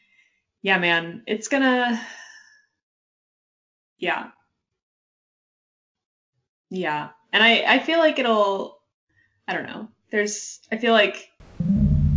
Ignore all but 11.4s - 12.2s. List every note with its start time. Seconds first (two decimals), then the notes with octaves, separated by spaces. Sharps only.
11.60 F3
11.68 G3
11.76 F1 D#2 D3 G#3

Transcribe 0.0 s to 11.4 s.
yeah, man. It's gonna. Yeah. Yeah. And I, I feel like it'll, I don't know. There's, I feel like